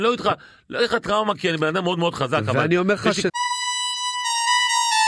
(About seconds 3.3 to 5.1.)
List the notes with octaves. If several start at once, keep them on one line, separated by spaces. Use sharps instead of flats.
B5
A#5
B5
A#5
A5